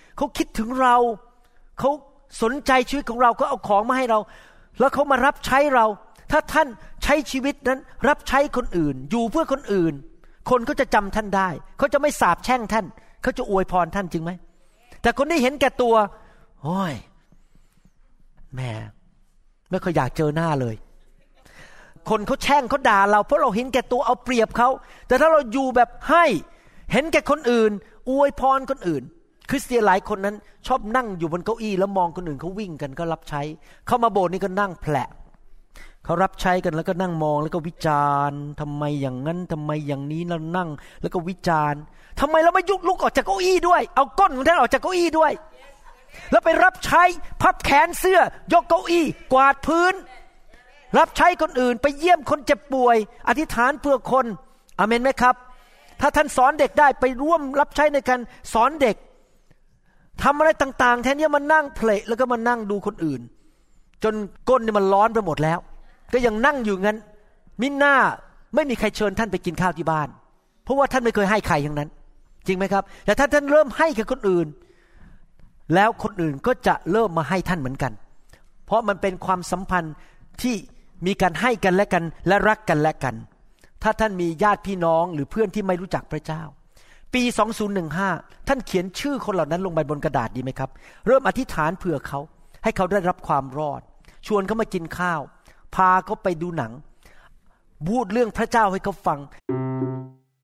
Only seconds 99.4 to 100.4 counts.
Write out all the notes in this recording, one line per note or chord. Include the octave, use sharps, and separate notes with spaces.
C3
C3